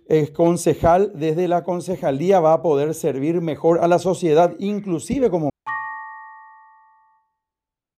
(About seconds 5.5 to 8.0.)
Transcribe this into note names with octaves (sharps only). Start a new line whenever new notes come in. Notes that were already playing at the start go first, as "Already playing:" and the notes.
A5 C#6 D6 A#6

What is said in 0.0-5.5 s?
concejal, desde la concejalía va a poder servir mejor a la sociedad, inclusive como